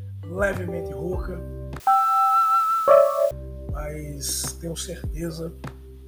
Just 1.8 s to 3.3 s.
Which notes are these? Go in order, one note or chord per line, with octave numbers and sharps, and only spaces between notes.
G5 E6
C#5 D5 E5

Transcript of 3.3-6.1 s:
mas tenho certeza